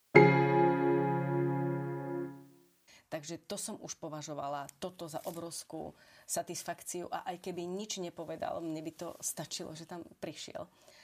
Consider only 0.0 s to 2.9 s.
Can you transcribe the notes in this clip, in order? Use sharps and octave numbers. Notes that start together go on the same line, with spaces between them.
C#3 F3 G#4 C7